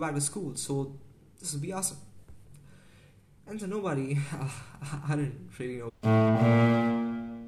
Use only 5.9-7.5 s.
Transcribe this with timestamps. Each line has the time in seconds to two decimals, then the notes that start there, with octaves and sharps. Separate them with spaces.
6.05 A2
6.38 A#2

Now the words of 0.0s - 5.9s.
back to school, so this would be awesome. And so nobody, uh, I didn't really know